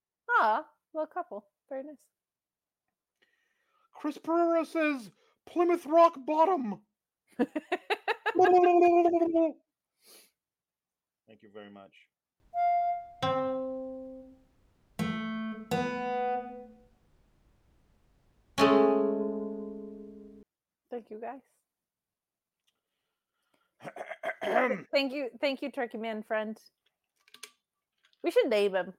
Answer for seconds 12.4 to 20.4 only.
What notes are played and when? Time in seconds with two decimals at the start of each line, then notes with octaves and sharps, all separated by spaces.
12.55 F5
13.22 C4
14.99 A3
15.71 B3
18.58 G#3 A3 C#4